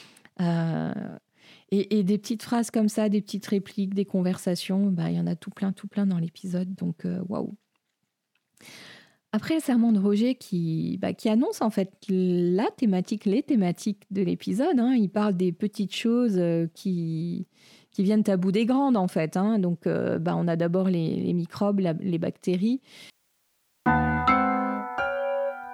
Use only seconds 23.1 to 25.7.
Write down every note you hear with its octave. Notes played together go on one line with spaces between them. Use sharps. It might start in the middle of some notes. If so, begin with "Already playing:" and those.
D#2 B3 A5
G#3 C4 E6 C7 C#7
C#5 G5 F6